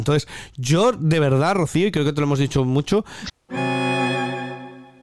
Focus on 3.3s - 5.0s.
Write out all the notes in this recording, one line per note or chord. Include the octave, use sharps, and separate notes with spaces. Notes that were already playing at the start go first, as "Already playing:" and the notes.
C3 F#3 G#5 A6